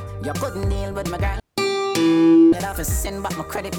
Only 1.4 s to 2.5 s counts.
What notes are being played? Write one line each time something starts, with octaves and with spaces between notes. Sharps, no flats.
G4
E3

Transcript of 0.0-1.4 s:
you couldn't deal with my girl.